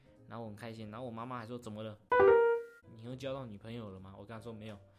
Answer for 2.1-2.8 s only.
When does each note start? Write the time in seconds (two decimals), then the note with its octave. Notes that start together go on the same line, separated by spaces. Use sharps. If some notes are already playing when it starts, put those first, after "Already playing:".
2.12 B4
2.20 G4
2.28 A#4